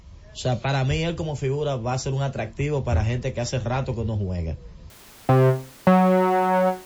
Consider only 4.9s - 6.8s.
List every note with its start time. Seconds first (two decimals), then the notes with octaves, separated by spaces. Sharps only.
5.29 C3
5.87 F#3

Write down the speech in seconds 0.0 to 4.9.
O sea, para mí él como figura va a ser un atractivo para gente que hace rato que no juega.